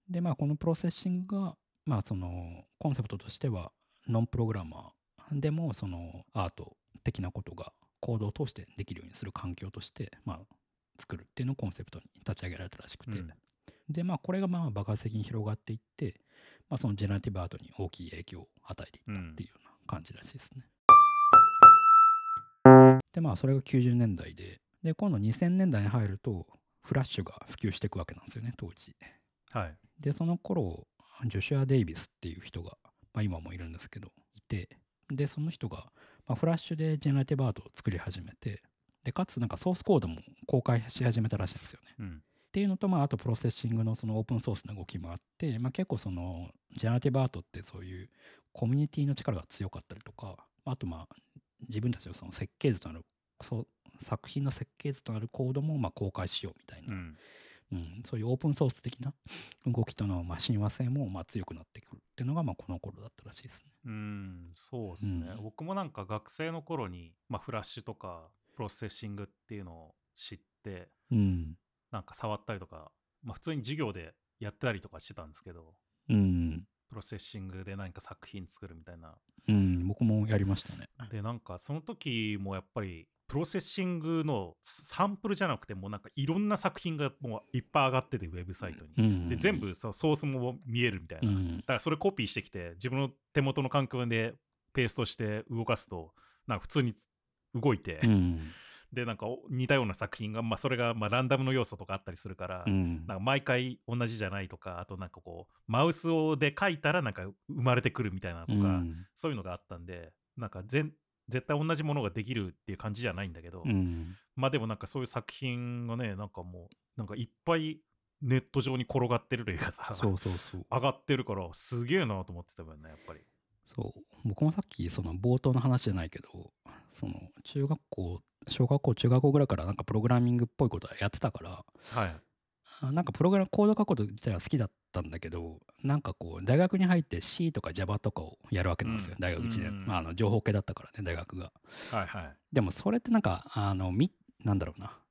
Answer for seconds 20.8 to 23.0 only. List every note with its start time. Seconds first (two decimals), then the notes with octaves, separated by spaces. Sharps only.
20.89 D6
21.33 E6
21.63 E6
22.65 C3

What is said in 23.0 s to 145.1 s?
で、まあそれが90年代で、で、今度2000年代に入ると、フラッシュが普及していくわけなんですよね、当時。はい。で、その頃、ジョシュア・デイビスっていう人が、まあ今もいるんですけど、いて、で、その人が、まあ、フラッシュでジェネラティブアートを作り始めて、で、かつなんかソースコードも公開し始めたらしいんですよね。うん。っていうのと、まあ、あと Processing のそのオープンソースの動きもあって、まあ、結構そのジェネラティブアートってそういう コミュニティの力が強かったりとか、あとまあ自分たちのその設計図となるそう作品の設計図となるコードもまあ公開しようみたいな、うん。うんそういうオープンソース的な動きとのまあ親和性もまあ強くなってくるっていうのがまあこの頃だったらしいですね。うん、そうですね、うん僕もなんか学生の頃に、まあ、フラッシュとか Processing っていうのを知って、うん。なんか触ったりとか、まあ、普通に授業でやってたりとかしてたんですけど、うん。Processing で何か作品作るみたいな。うん。僕もやりましたね。で、なんかその時もやっぱり、プロセッシングのサンプルじゃなくて、もうなんかいろんな作品がもういっぱい上がってて、ウェブサイトに。うん。で、全部さソースも見えるみたいな。だうん。からそれコピーしてきて、自分の手元の環境でペーストして動かすと、なんか普通に動いて、うん。で、なんかお似たような作品が、まあ、それがまあランダムの要素とかあったりするから、うんなんか毎回同じじゃないとか、あとなんかこう、マウスをで書いたらなんか生まれてくるみたいなとか、うんそういうのがあったんで、なんか全絶対同じものができるっていう感じじゃないんだけど、うんまあでもなんかそういう作品がね、なんかもう、なんかいっぱいネット上に転がってる例がさ、そうそうそう上がってるから、すげえなと思ってたもんね、やっぱり。そう僕もさっきその冒頭の話じゃないけどその中学校小学校中学校ぐらいからなんかプログラミングっぽいことはやってたからはい。あなんかプログラムコード書くこと自体は好きだったんだけどなんかこう大学に入って C とか Java とかをやるわけなんですよ、うん。大学1年、うん。まあ、あの情報系だったからね大学が。はいはい。でもそれってなんかあのみなんだろうな。